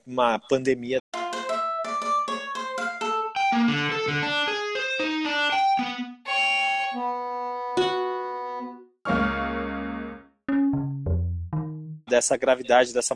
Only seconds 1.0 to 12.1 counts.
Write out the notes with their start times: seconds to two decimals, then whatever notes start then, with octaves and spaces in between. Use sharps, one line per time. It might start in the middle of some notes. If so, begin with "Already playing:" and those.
1.14 F4
1.33 C5
1.49 E5
1.84 D5
2.02 D5
2.28 C#5
2.55 C5
2.78 F5
3.01 A4
3.36 G5
3.52 A#3
3.68 D3
3.92 A4
4.08 D3
4.23 D4
4.48 G#4
4.75 C5
4.99 D#4
5.25 D4
5.52 G5
5.79 B3
6.26 C#5 G5
6.94 B3
7.77 F#4
9.05 C#2 A#3 C#4 C#6 F6
10.49 C#4
10.73 C#3
11.06 F2
11.53 D#3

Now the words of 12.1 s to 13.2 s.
dessa gravidade, dessa